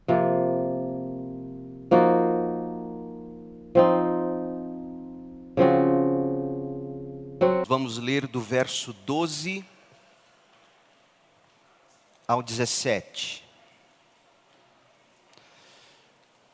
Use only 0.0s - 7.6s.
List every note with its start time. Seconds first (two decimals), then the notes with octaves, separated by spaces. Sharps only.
0.08 C3 F3 A#3
1.91 F3 A#3 D#4 F#4
3.75 F3 C4 D#4
5.57 C#3 F3 C4 F#4
7.41 F#3 C4 F#4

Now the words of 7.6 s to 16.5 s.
vamos ler do verso 12 ao 17.